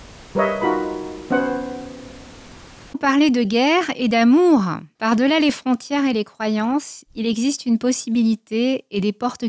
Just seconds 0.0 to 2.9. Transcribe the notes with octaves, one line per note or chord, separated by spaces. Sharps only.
G3 A#4 B4 C#5 D#5 E5
D#4 F4 F#4 A#4 B5
B3 C#4 C5 F#5